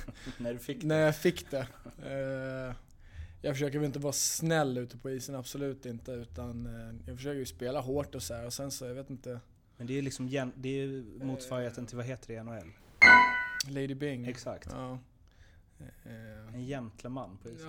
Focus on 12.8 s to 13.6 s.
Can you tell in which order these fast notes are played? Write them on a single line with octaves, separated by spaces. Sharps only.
C7 B6 F#6 B5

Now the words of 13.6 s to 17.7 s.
Lady Bing. Exakt. Ja. En gentleman på isen.